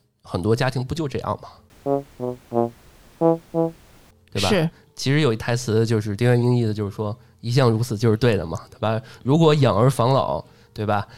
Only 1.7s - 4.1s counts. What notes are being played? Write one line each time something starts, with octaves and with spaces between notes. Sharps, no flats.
C#3
B2
A#2
E3
E3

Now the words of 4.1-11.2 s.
对吧？是，其实有一台词就是丁元英意思就是说一向如此就是对的嘛，对吧？如果养儿防老，对吧？